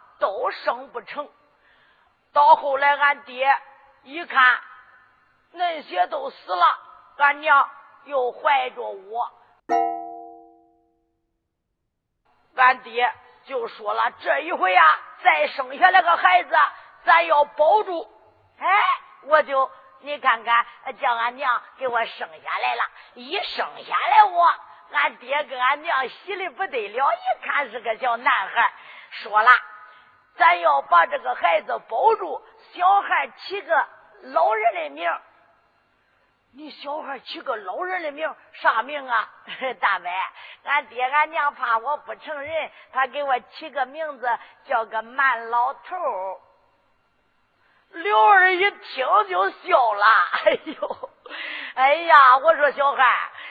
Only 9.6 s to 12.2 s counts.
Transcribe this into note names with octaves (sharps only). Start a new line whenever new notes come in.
E4 A#4 F5 G5 B5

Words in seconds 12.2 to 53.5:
俺爹就说了，这一回呀，再生下来个孩子，咱要保住。哎，我就。你看看，叫俺娘给我生下来了，一生下来我，俺爹跟俺娘喜的不得了，一看是个小男孩，说了，咱要把这个孩子保住，小孩起个老人的名。你小孩起个老人的名，啥名啊？大伯，俺爹俺娘怕我不成人，他给我起个名字，叫个慢老头。刘二一听就笑了，哎呦，哎呀，我说小孩，